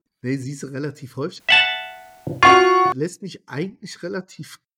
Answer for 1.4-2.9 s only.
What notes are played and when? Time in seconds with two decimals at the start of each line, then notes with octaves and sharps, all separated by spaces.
1.49 E5 F#5 A5
2.43 F4 F#4 C#6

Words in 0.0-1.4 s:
nee, siehst du relativ häufig.